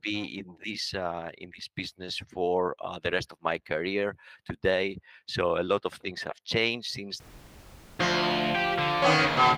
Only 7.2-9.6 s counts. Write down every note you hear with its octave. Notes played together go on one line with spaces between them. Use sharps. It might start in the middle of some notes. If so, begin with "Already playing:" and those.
D2 F3
G4 G5
D3
D#3 B3 C#4
D#2 C#3
B2